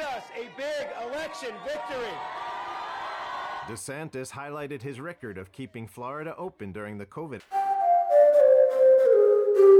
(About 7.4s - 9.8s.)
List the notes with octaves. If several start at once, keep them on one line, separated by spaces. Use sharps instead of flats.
G5
F5
D5
D5
C5
C5
C5
A#4
G#4
G4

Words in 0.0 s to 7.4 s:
us a big election victory? DeSantis highlighted his record of keeping Florida open during the COVID